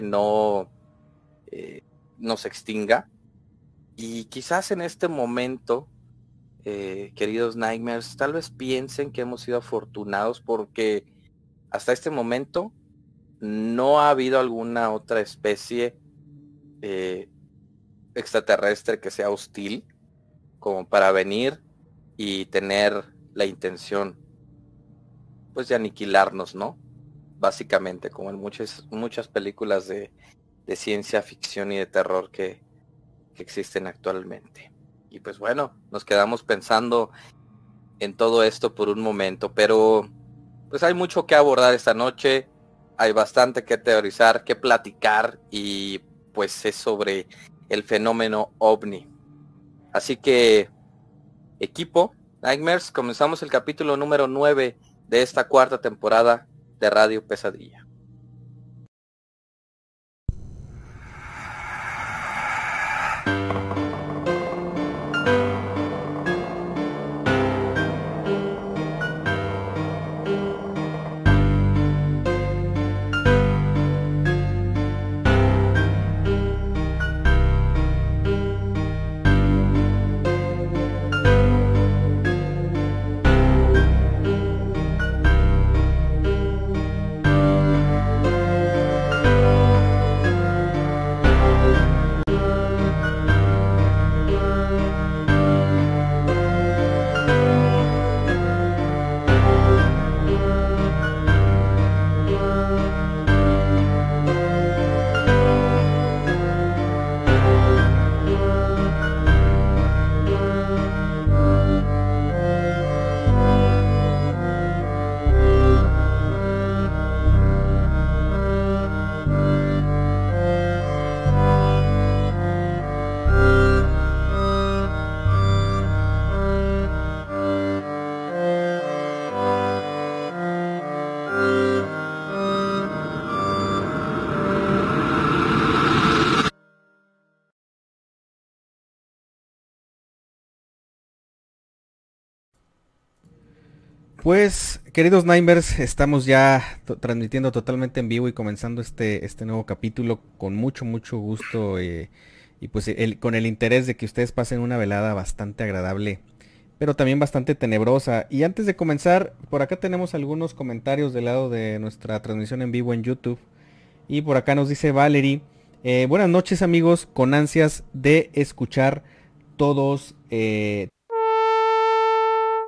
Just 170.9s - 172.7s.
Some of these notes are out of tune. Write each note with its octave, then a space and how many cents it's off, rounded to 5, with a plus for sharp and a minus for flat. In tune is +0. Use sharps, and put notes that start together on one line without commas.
A4 +20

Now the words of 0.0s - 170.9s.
no eh, nos extinga. Y quizás en este momento, eh, queridos Nightmares, tal vez piensen que hemos sido afortunados porque hasta este momento no ha habido alguna otra especie eh, extraterrestre que sea hostil como para venir y tener la intención pues de aniquilarnos, ¿no? Básicamente, como en muchas, muchas películas de, ciencia ficción y de terror que, que existen actualmente. Y pues bueno, nos quedamos pensando en todo esto por un momento, pero pues hay mucho que abordar esta noche, hay bastante que teorizar, que platicar y pues es sobre el fenómeno ovni. Así que, equipo, Nightmares, comenzamos el capítulo número 9 de esta cuarta temporada de Radio Pesadilla. Pues, queridos Nimers, estamos ya transmitiendo totalmente en vivo y comenzando este, este nuevo capítulo con mucho, mucho gusto eh, y pues con el interés de que ustedes pasen una velada bastante agradable, pero también bastante tenebrosa. Y antes de comenzar, por acá tenemos algunos comentarios del lado de nuestra transmisión en vivo en YouTube. Y por acá nos dice Valerie, eh, buenas noches amigos, con ansias de escuchar todos, eh,